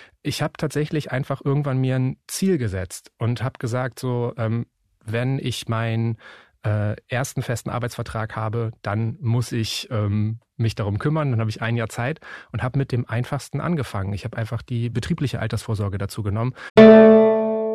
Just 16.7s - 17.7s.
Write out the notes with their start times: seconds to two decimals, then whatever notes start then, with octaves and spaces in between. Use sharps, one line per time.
16.77 A3 D5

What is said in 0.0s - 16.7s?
Ich habe tatsächlich einfach irgendwann mir ein Ziel gesetzt und habe gesagt, so ähm, wenn ich mein äh, ersten festen Arbeitsvertrag habe, dann muss ich ähm, mich darum kümmern. Dann habe ich ein Jahr Zeit und habe mit dem einfachsten angefangen. Ich habe einfach die betriebliche Altersvorsorge dazu genommen.